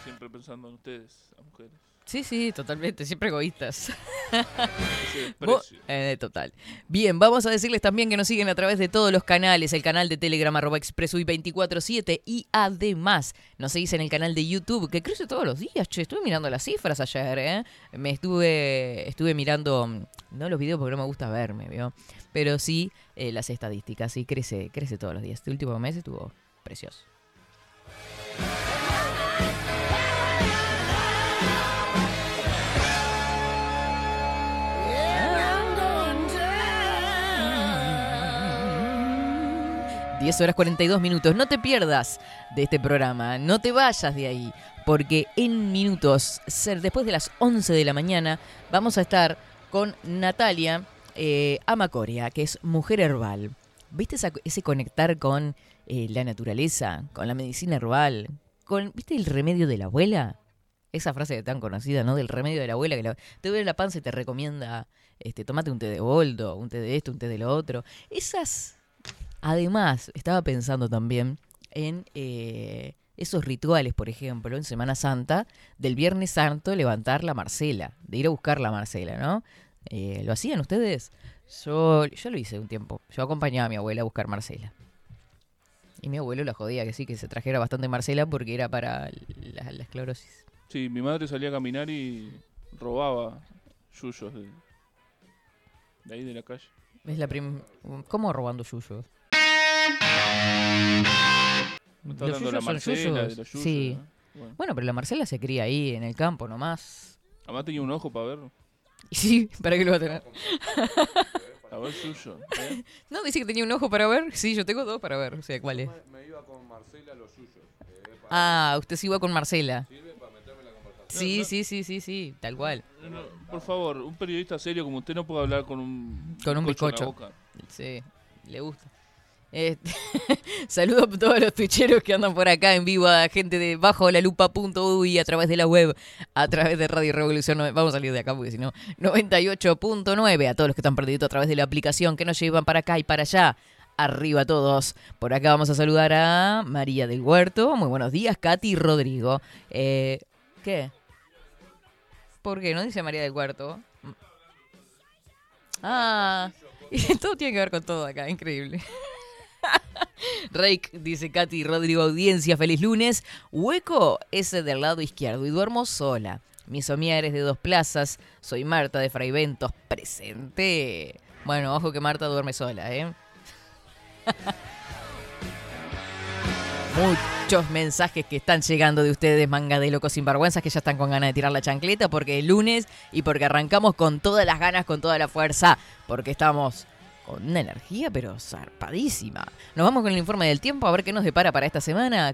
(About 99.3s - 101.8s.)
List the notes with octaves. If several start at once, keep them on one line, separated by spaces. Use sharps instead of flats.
D#4
D#3 G#3
G#2
C2 C5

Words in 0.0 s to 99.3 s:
Siempre pensando en ustedes, las mujeres. Sí, sí, totalmente, siempre egoístas. Bo- eh, total. Bien, vamos a decirles también que nos siguen a través de todos los canales, el canal de Telegram arroba expresui 247 y además nos seguís en el canal de YouTube, que crece todos los días, che, estuve mirando las cifras ayer, ¿eh? Me estuve, estuve mirando, mm, no los videos porque no me gusta verme, ¿vio? Pero sí eh, las estadísticas, y crece, crece todos los días. Este último mes estuvo precioso. Yeah. 10 horas 42 minutos. No te pierdas de este programa, no te vayas de ahí, porque en minutos, después de las 11 de la mañana, vamos a estar con Natalia eh, Amacoria, que es mujer herbal. ¿Viste esa- ese conectar con eh, la naturaleza, con la medicina herbal? Con, ¿Viste el remedio de la abuela? Esa frase tan conocida, ¿no? Del remedio de la abuela que la- te duele la panza y te recomienda, este, tomate un té de boldo, un té de esto, un té de lo otro. Esas Además, estaba pensando también en eh, esos rituales, por ejemplo, en Semana Santa, del Viernes Santo, levantar la Marcela, de ir a buscar la Marcela, ¿no? Eh, ¿Lo hacían ustedes? Yo, yo lo hice un tiempo. Yo acompañaba a mi abuela a buscar Marcela. Y mi abuelo la jodía que sí, que se trajera bastante Marcela porque era para la, la esclerosis. Sí, mi madre salía a caminar y robaba yuyos de, de ahí de la calle. Es la prim... ¿Cómo robando yuyos?